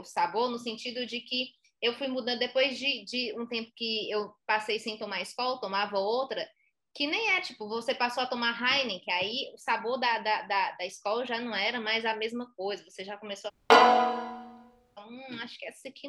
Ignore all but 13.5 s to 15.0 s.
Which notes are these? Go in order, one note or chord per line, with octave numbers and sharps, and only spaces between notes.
A#3 B3 E4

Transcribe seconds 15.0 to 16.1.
a, hum, acho que essa aqui